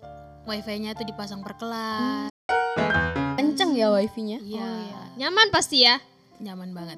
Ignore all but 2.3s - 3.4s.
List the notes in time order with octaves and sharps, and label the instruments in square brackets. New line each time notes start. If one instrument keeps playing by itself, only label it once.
[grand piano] A#4 F#5
E3 G#3 A3
E2 G6
C#3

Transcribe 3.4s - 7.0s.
Kenceng ya wifi-nya? Iya, Nyaman pasti ya? nyaman banget.